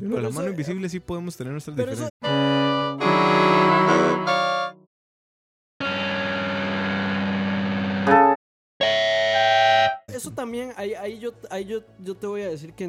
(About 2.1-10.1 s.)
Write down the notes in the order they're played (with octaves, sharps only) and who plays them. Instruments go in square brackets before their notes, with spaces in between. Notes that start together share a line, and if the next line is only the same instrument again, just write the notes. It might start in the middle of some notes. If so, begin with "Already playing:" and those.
[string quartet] C#3 [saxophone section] B4 D5
[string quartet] D#3 F#3 E4 [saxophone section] D4 F#4 G#4
[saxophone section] E2
C#5 D5 F5
[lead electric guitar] G2 C#4
[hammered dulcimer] C#3 A4
[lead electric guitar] C#5 E5
[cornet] G5